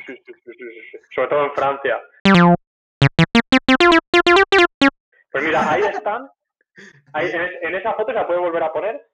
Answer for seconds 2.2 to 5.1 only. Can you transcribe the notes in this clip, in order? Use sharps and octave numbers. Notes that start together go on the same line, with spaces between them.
G3
F3
C#3
E3
A#3
C4
C4
F4
E4
F4
F4
G4
G4
F4
C#4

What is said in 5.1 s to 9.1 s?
Pues mira, ahí están. Ahí, en, es- en esa foto se la puede volver a poner.